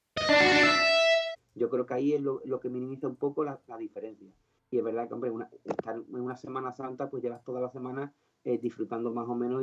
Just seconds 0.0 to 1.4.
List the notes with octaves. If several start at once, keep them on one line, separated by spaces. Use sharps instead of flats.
D#5
D4
F#4
D4
E5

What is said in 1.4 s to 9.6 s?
yo creo que ahí es lo, que minimiza un poco la, diferencia. Y es verdad que, hombre, estar en una Semana Santa, pues llevas toda la semana eh, disfrutando más o menos